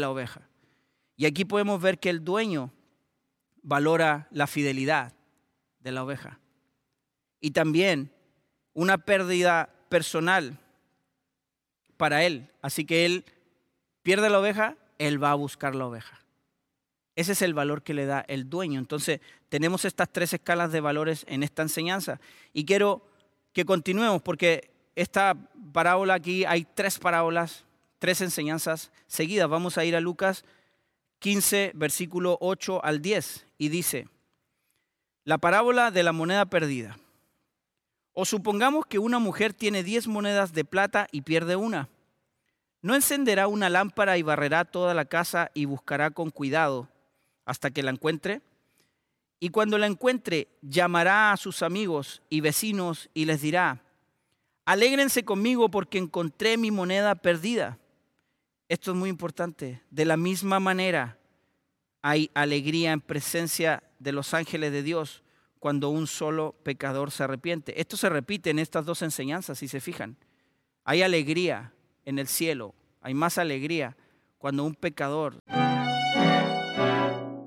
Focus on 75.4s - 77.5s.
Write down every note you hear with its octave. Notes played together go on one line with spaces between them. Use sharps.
C#3 E3 B3 G5
F#5
E3 G3 A#3 C#4
F#5
B2 G3 C#4 E4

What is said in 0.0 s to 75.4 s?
la oveja. Y aquí podemos ver que el dueño valora la fidelidad de la oveja. Y también una pérdida personal para él. Así que él pierde la oveja, él va a buscar la oveja. Ese es el valor que le da el dueño. Entonces, tenemos estas tres escalas de valores en esta enseñanza. Y quiero que continuemos porque esta parábola aquí hay tres parábolas, tres enseñanzas seguidas. Vamos a ir a Lucas 15, versículo 8 al 10, y dice, la parábola de la moneda perdida. O supongamos que una mujer tiene 10 monedas de plata y pierde una. ¿No encenderá una lámpara y barrerá toda la casa y buscará con cuidado hasta que la encuentre? Y cuando la encuentre, llamará a sus amigos y vecinos y les dirá, alégrense conmigo porque encontré mi moneda perdida. Esto es muy importante. De la misma manera hay alegría en presencia de los ángeles de Dios cuando un solo pecador se arrepiente. Esto se repite en estas dos enseñanzas, si se fijan. Hay alegría en el cielo, hay más alegría cuando un pecador